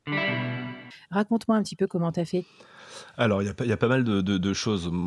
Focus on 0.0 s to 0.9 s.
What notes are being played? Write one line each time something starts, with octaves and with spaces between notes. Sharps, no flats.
D3
G3
E4
G3
B2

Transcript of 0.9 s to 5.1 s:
raconte-moi un petit peu comment tu as fait. Alors, il y, a pas mal de, choses.